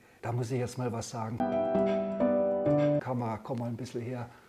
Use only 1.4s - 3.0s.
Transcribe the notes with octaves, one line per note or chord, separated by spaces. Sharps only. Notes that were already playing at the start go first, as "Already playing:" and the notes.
Already playing: G3 B3 E5 G5
E5
G3 E5
B3 D5
D3 D5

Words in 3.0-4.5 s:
Kamera, komm mal ein bisschen her.